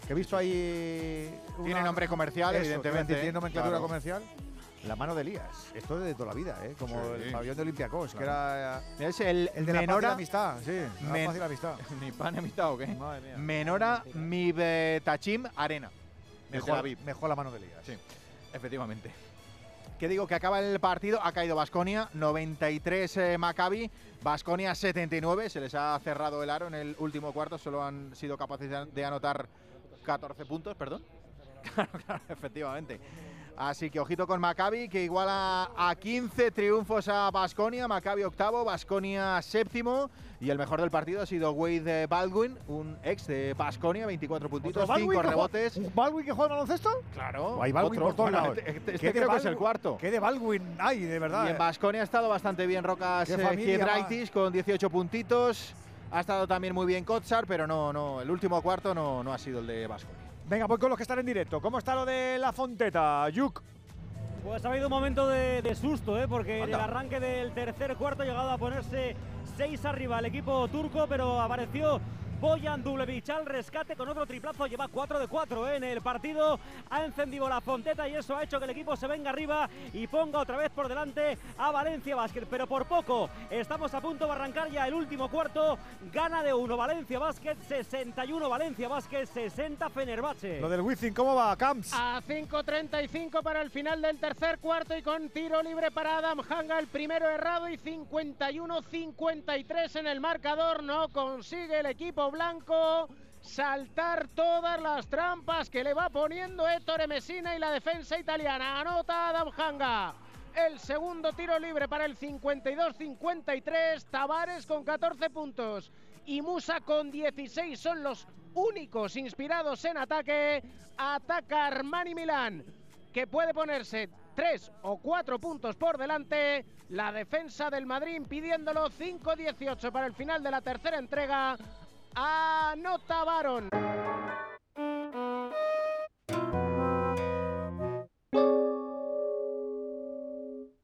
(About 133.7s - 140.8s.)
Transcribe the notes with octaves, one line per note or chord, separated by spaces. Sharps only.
A#1 G#2 D#4 G4 G#4 G#5
A3 C#5
B4 D5
D4
B3
D#5
B2 E4 F4
F2 B4 F#5
C4
F3 D#5
B2 D#5
C4 G#4 C#5 D5